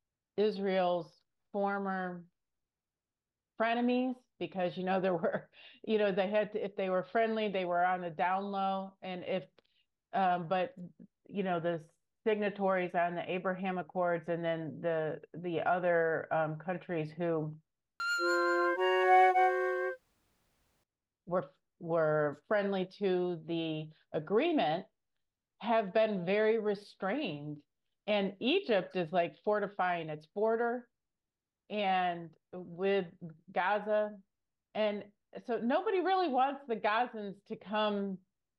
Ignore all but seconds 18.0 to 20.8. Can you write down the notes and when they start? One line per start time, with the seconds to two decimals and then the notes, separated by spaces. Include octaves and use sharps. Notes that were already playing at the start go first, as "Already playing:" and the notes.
Already playing: F6
18.19 F4 C5
18.77 F#4 C#5 A#5
19.06 F#5
19.34 F#4 C5 F#5